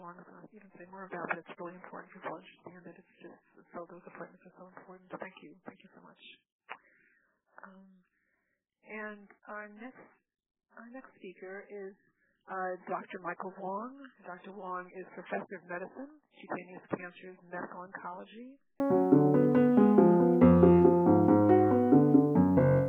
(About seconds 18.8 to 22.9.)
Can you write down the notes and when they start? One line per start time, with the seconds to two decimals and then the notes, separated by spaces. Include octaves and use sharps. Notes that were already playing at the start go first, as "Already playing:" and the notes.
Already playing: C#4
18.90 F#3
19.12 D3
19.34 B3
19.55 B3
19.77 G#3
19.98 F3
20.20 B3
20.41 F2
20.63 F3
20.85 F3
21.06 G#2
21.28 G#2
21.49 F#4
21.71 B3
21.92 D3
22.14 D3
22.35 F#2
22.57 F#1